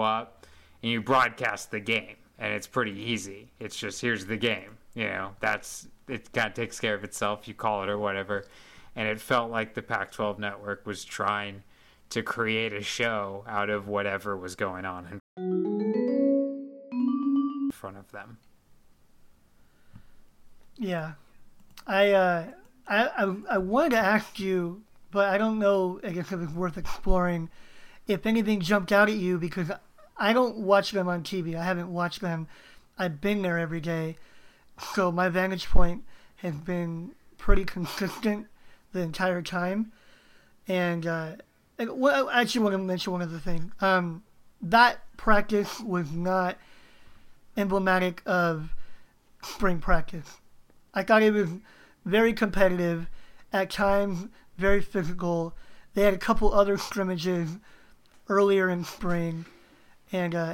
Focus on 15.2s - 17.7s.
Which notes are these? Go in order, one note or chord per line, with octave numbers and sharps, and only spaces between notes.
F#3 F#4
E4
G#3 G#4
A3 A4
B3 B4
C#4 C#5
B3
C#4
D4
C#4
D4
C#4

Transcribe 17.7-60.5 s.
front of them. Yeah, I, uh, I, I, I wanted to ask you, but I don't know. I guess if it's worth exploring. If anything jumped out at you, because I don't watch them on TV. I haven't watched them. I've been there every day, so my vantage point has been pretty consistent the entire time. And, uh, well, I actually want to mention one other thing. Um, that practice was not emblematic of spring practice. I thought it was very competitive, at times very physical. They had a couple other scrimmages earlier in spring, and uh,